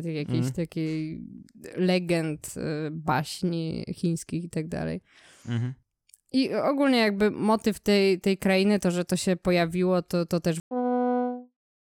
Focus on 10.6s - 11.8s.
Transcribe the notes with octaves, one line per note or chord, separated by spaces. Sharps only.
B3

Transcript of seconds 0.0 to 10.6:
tych jakichś Mhm. takiej legend, y, baśni chińskich i tak dalej. Mhm. I ogólnie jakby motyw tej, tej krainy, to, że to się pojawiło, to, to też